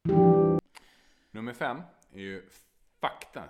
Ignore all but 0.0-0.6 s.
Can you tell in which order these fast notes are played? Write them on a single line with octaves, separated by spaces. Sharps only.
E3 G4 D4 F3